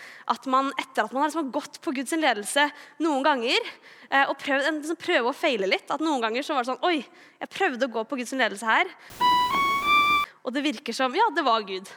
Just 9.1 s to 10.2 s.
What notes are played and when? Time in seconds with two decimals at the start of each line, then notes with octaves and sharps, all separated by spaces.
9.21 B5
9.53 C#6
9.85 D6